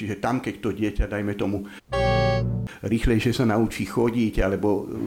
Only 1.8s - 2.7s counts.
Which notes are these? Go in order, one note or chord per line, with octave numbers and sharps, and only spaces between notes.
A#1 D3 F#3 G4 C#5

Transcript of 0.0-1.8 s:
Čiže tam, keď to dieťa, dajme tomu,